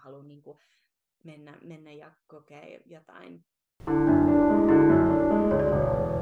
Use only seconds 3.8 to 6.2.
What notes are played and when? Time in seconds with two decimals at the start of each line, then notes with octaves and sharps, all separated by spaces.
3.87 D3 E4
4.07 F#2 D4
4.28 D4 E4
4.41 F#4
4.49 G#3 E4
4.65 F#4
4.69 D3 E4
4.89 F#2
5.10 D4
5.31 G#3
5.51 D2 C#5
5.60 D5
5.68 E1 C#5
5.92 E1